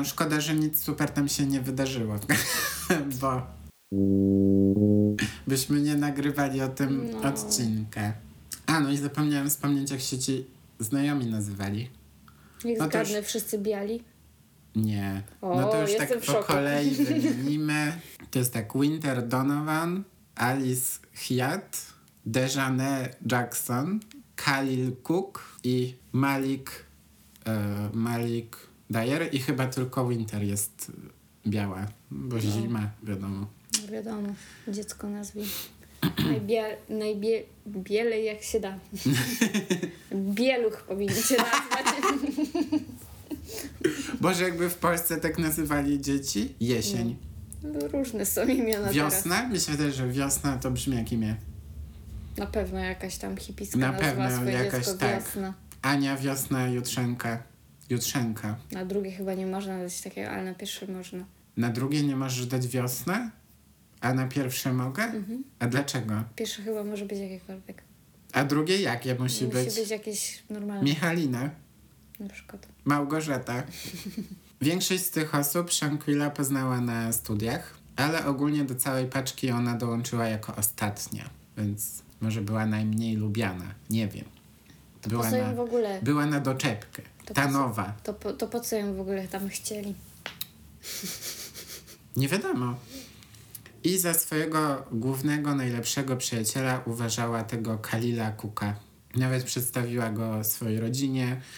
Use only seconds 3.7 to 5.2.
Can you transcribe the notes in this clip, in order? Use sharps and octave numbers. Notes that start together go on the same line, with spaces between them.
G2
G#2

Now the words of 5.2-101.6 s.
byśmy nie nagrywali o tym No. odcinka. A no i zapomniałem wspomnieć, jak się ci znajomi nazywali. Niech No zgadnę, już- wszyscy biali. Nie. O, no to już tak po szoku. kolei wymienimy. To jest tak Winter Donovan, Alice Hyatt, Dejane Jackson, Khalil Cook i Malik e, Malik Dyer i chyba tylko Winter jest biała, bo zima, wiadomo. No wiadomo, dziecko nazwij. Najbie, najbie, bielej jak się da. Bieluch powinniście nazwać. Boże, jakby w Polsce tak nazywali dzieci? Jesień. Różne są imiona teraz. Wiosna? Mi się wydaje, że wiosna to brzmi jak imię. Na pewno jakaś tam hipiska Na pewno swoje jakaś dziecko tak. wiosna. Ania, wiosna, jutrzenka. Jutrzenka. Na drugie chyba nie można dać takiego, ale na pierwsze można. Na drugie nie możesz dać wiosnę, a na pierwsze mogę? Mhm. A dlaczego? Pierwsze chyba może być jakiekolwiek. A drugie jakie musi, Musi być? być jakieś normalne. Michalina, Na przykład. Małgorzata. Większość z tych osób Shanquilla poznała na studiach, ale ogólnie do całej paczki ona dołączyła jako ostatnia, więc może była najmniej lubiana. Nie wiem. To Była po co ją na, w ogóle? była na doczepkę. To Ta po nowa. To po, to po co ją w ogóle tam chcieli? Nie wiadomo. I za swojego głównego, najlepszego przyjaciela uważała tego Kalila Kuka. Nawet przedstawiła go swojej rodzinie